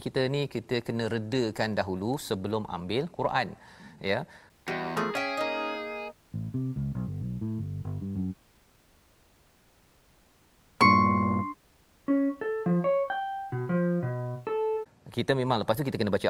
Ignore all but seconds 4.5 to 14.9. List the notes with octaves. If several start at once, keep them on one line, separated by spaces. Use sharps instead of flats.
E2 G3 F#4 D#5
F3 A3 A#3 G#4
C#4 G#4 E5 G5
A#3 D#4
A1
C3
C#2
B1
G1
B1
A2
G1
G1
G2
F#2
G2 A#2 D4 C6 C#6 C7
C#4
A4
F3
C#5
G5
B2
F3
B2
A4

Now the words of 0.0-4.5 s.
kita ni kita kena redakan dahulu sebelum ambil Quran ya.